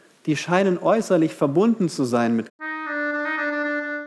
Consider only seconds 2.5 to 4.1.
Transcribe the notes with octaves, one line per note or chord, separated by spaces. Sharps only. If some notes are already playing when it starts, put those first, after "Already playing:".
D#4
D4
D4
D#4
D4
D4
D4
D4